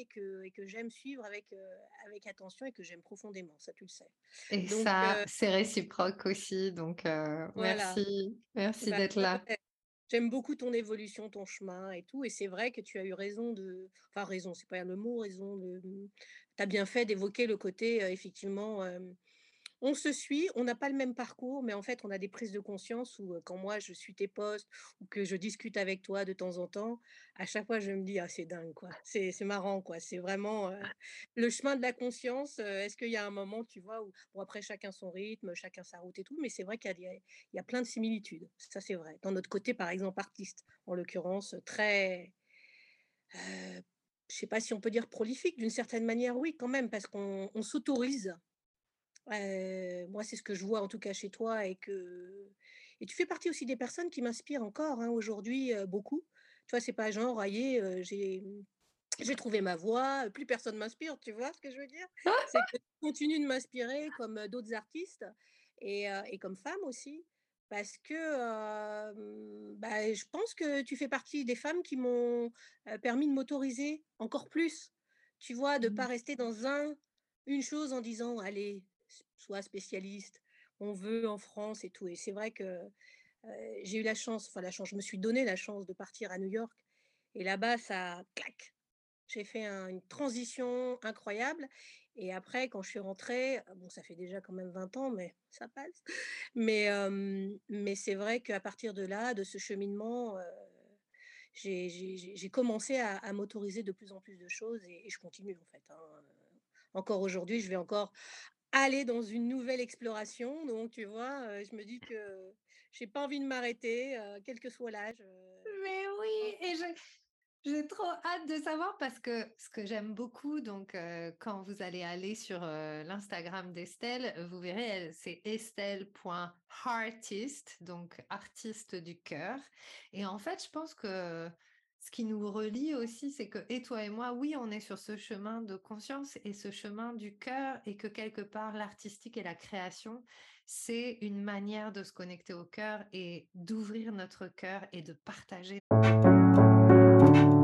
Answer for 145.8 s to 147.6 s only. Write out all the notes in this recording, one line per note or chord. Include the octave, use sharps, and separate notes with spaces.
A2
F#3 C#4 F#4
A2
F#3 C#4 F#4
D3